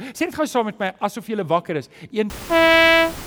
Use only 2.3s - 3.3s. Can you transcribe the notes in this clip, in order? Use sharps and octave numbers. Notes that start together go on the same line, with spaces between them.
E4